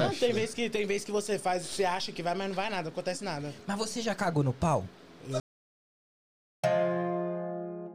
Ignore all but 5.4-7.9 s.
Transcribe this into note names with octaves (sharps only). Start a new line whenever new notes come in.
F3 G#3 F4